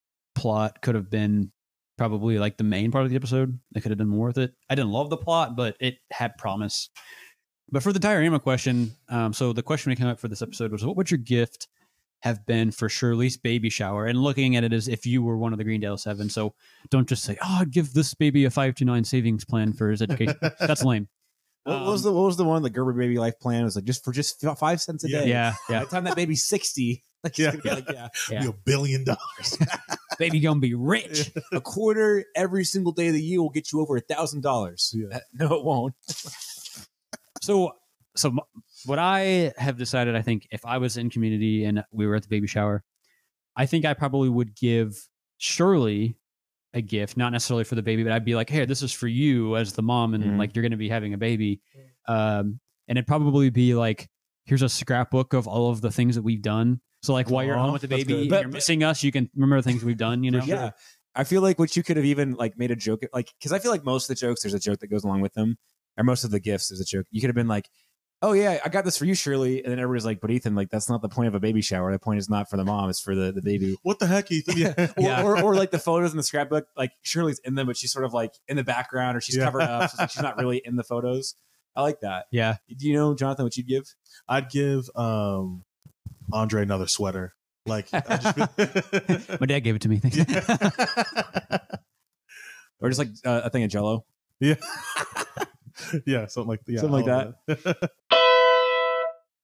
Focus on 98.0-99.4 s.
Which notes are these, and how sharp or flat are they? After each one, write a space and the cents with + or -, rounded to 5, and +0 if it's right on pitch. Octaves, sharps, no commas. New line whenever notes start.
B4 +35 E5 +0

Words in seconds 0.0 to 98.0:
plot could have been probably like the main part of the episode. They could have done more with it. I didn't love the plot, but it had promise. But for the diorama question, um, so the question we came up for this episode was, what would your gift have been for Shirley's baby shower? And looking at it as if you were one of the Greendale Seven. So don't just say, "Oh, I'd give this baby a five to nine savings plan for his education." That's lame. What um, was the What was the one? The Gerber baby life plan It was like just for just five cents a Yeah. day. Yeah, yeah. By yeah, the time that baby's sixty, like, Yeah. yeah. Like, yeah. Yeah. Be a billion dollars. Baby gonna be rich. a quarter every single day of the year will get you over a thousand dollars. No, it won't. So, so m- what I have decided, I think if I was in community and we were at the baby shower, I think I probably would give Shirley a gift, not necessarily for the baby, but I'd be like, "Hey, this is for you as the mom, and Mhm. like you're going to be having a baby," um, and it'd probably be like, "Here's a scrapbook of all of the things that we've done." So, like, while you're Aw, home with the baby, and But- you're missing us, you can remember the things we've done. You know, Yeah. I feel like what you could have even like made a joke like because I feel like most of the jokes there's a joke that goes along with them, or most of the gifts there's a joke. You could have been like, "Oh yeah, I got this for you, Shirley," and then everybody's like, "But Ethan, like that's not the point of a baby shower. The point is not for the mom; it's for the the baby." What the heck, Ethan? Yeah. Or, Yeah. or, or like the photos in the scrapbook, like Shirley's in them, but she's sort of like in the background, or she's Yeah. covered up, so it's like she's not really in the photos. I like that. yeah. Do you know, Jonathan, what you'd give? I'd give um Andre another sweater. Like just feel- My dad gave it to me. Thanks. Or just like uh, a thing of Jello? yeah. yeah, something like yeah, Something like that.